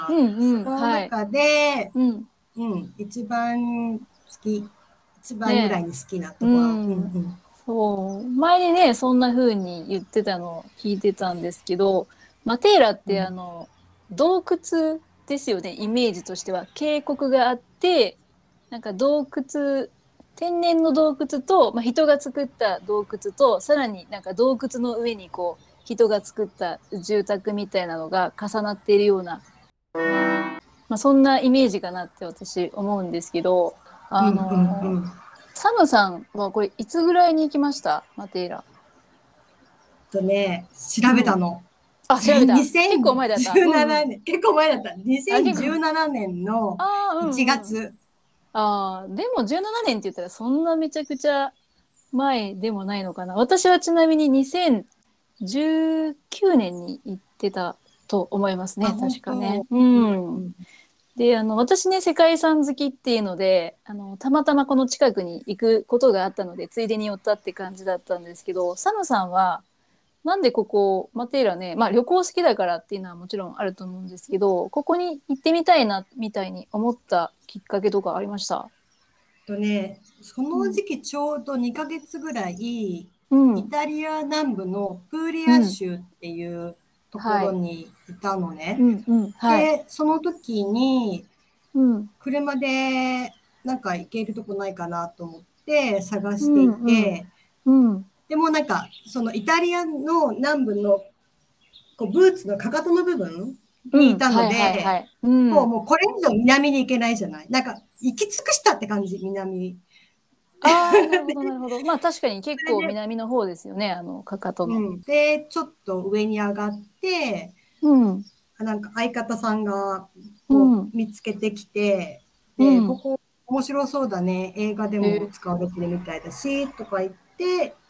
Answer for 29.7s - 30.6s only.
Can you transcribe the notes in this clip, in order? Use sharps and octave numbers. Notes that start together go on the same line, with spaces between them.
E3 G3 C4 D#4 F#4